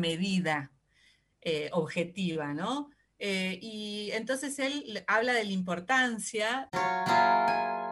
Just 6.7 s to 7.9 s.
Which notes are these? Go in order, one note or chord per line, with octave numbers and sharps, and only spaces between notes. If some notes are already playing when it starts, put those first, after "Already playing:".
F#3 F4 C#5
F#3 A#3 E4 F4 G#4
G#5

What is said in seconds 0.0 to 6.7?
medida eh, objetiva, ¿no? Eh, y entonces él habla de la importancia